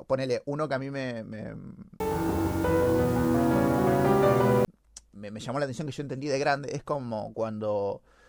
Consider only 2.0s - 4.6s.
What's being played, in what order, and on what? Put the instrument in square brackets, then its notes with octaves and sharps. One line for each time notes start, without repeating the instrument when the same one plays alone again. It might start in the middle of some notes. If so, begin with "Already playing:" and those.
Already playing: [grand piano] F#1 A4
E2
F#1
F#1
E2 B4
B2
E2 B3
E2
C#3
G3 C#4
G3
F#4
C#3
C#2 G4
B2 D5
C#2 B4